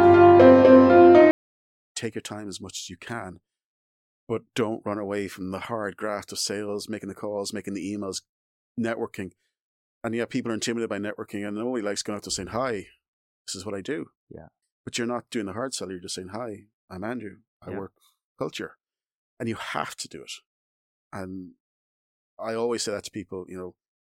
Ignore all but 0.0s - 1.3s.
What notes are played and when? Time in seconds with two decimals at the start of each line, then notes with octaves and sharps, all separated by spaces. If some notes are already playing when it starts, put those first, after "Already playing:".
Already playing: G2 F4 G4
0.14 F4
0.40 C4
0.65 C4
0.90 F4
1.15 D#4